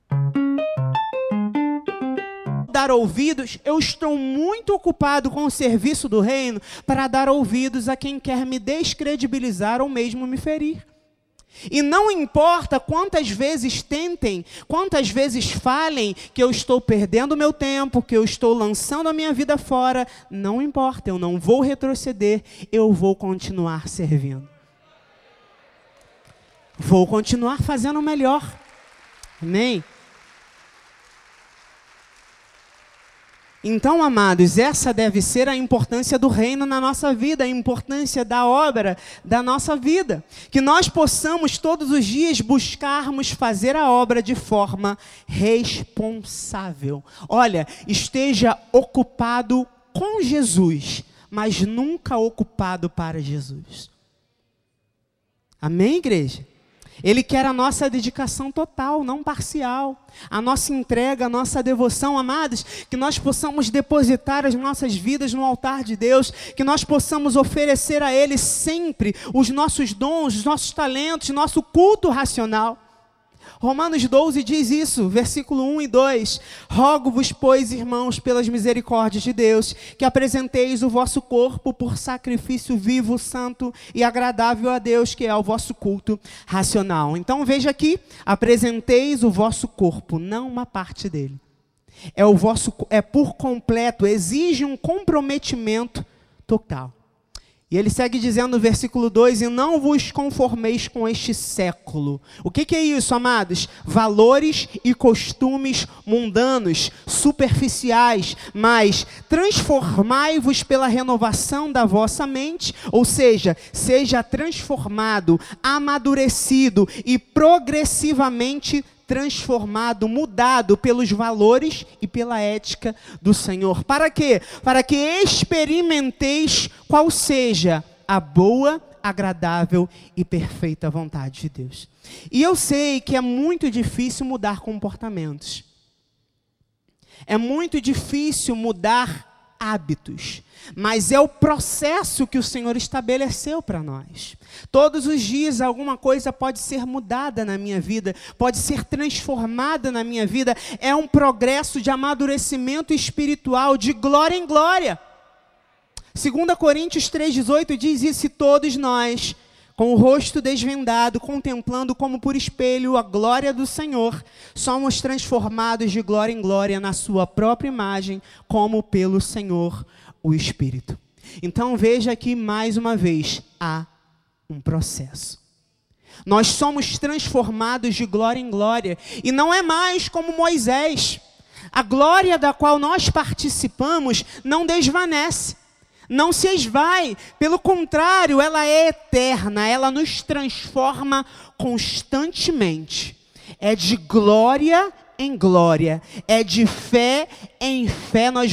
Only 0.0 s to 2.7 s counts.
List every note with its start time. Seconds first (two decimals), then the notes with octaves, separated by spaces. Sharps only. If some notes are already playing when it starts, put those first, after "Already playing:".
0.12 C#3
0.35 C#4
0.58 D#5
0.77 C3
0.95 A5
1.13 C5
1.31 G#3
1.55 D4
1.88 G4
2.01 C4
2.17 G4
2.46 C#2